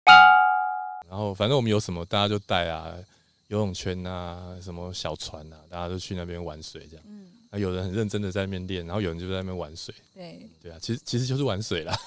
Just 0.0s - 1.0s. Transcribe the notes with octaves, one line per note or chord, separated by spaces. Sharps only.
F#5 G#5 D#6 F6 F7 F#7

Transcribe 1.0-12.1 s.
然后反正我们有什么大家就带啊。游泳圈啊，什么小船啊，大家都去那边玩水，这样。嗯，啊，有人很认真的在那边练，然后有人就在那边玩水。对，对啊，其实其实就是玩水啦，